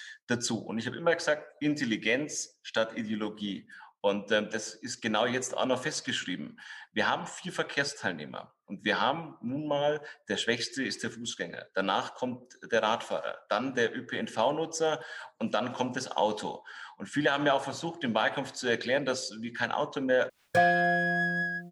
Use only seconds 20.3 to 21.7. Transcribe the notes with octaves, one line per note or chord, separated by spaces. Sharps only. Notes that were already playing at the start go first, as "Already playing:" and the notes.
F3 C5 F5 G#6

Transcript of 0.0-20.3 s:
dazu. Und ich habe immer gesagt, Intelligenz statt Ideologie. Und ähm, das ist genau jetzt auch noch festgeschrieben. Wir haben vier Verkehrsteilnehmer und wir haben nun mal, der Schwächste ist der Fußgänger. Danach kommt der Radfahrer, dann der ÖPNV-Nutzer und dann kommt das Auto. Und viele haben ja auch versucht, im Wahlkampf zu erklären, dass wir kein Auto mehr